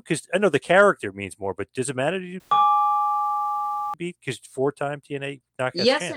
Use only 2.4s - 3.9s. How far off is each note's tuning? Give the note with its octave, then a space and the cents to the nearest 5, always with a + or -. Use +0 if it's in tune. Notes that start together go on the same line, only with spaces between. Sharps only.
G#5 +0 D6 +0